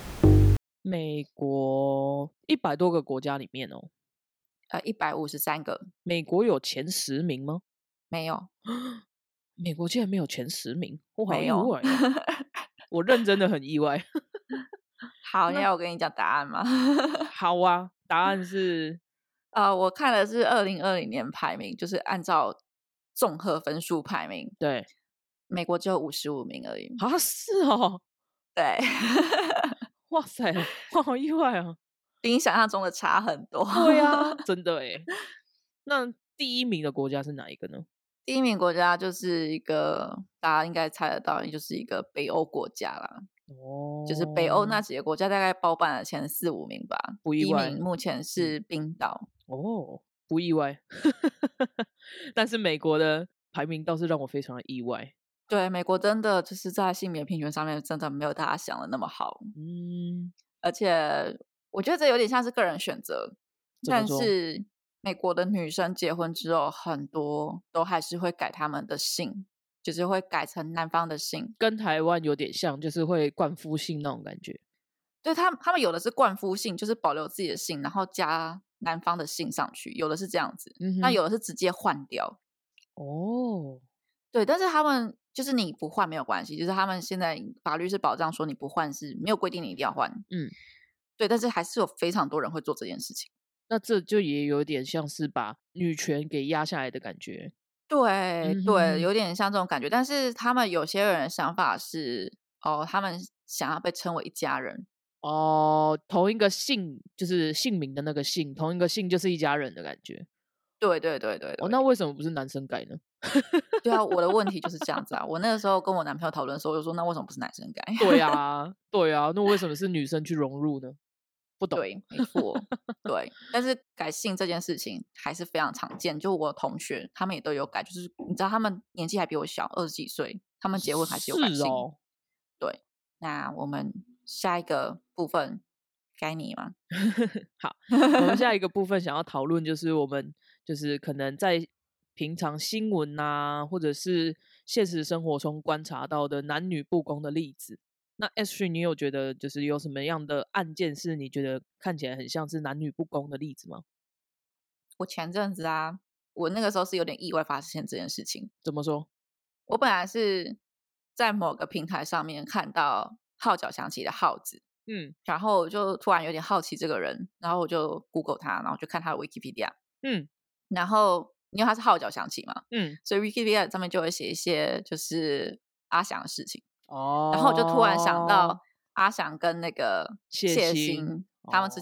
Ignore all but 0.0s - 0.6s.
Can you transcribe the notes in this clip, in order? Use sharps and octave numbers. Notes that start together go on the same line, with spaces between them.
G1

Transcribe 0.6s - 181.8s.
美国一百多个国家里面哦，呃，一百五十三个，美国有前十名吗？没有，美国竟然没有前十名，我好意外哦，我认真的很意外。好，那那要我跟你讲答案吗？好啊，答案是？呃，我看的是二零二零年排名，就是按照综合分数排名，对。美国只有五十五名而已。啊，是哦，对，哇塞，我 好意外啊。比你想象中的差很多。对啊，真的哎。那第一名的国家是哪一个呢？第一名国家就是一个大家应该猜得到，就是一个北欧国家啦，哦，就是北欧那几个国家大概包办了前四五名吧。第一不意外名目前是冰岛，哦，不意外。但是美国的排名倒是让我非常的意外。对，美国真的就是在性别平权上面真的没有大家想的那么好，嗯，而且我觉得这有点像是个人选择，但是美国的女生结婚之后，很多都还是会改他们的姓，就是会改成男方的姓。跟台湾有点像，就是会冠夫姓那种感觉。对他们，他们有的是冠夫姓，就是保留自己的姓，然后加男方的姓上去；有的是这样子，那有的是直接换掉。哦，对，但是他们就是你不换没有关系，就是他们现在法律是保障说你不换是没有规定你一定要换。嗯，对，但是还是有非常多人会做这件事情。那这就也有点像是把女权给压下来的感觉。对、嗯对，有点像这种感觉。但是他们有些人的想法是，哦，他们想要被称为一家人。哦，同一个姓就是姓名的那个姓，同一个姓就是一家人的感觉。对对对对对哦，那为什么不是男生改呢？对啊，我的问题就是这样子啊。我那个时候跟我男朋友讨论的时候，我就说，那为什么不是男生改？对啊， 对啊，那为什么是女生去融入呢？不懂。对，没错，对。但是改姓这件事情还是非常常见，就我同学他们也都有改，就是你知道他们年纪还比我小，二十几岁，他们结婚还是有改性。是哦，对，那我们下一个部分该你吗？好，我们下一个部分想要讨论就是我们就是可能在平常新闻啊，或者是现实生活中观察到的男女不公的例子。那 S 讯，你有觉得就是有什么样的案件是你觉得看起来很像是男女不公的例子吗？我前阵子啊，我那个时候是有点意外发现这件事情。怎么说？我本来是 在某个平台上面看到号角响起的号子，嗯然后我就突然有点好奇这个人，然后我就 Google 他，然后就看他的 Wikipedia，嗯 然后因为他是号角响起嘛，嗯，所以 Wikipedia 上面就会写一些就是 阿翔的事情，哦，然后我就突然想到阿翔跟那个谢谢欣欣他们之哦。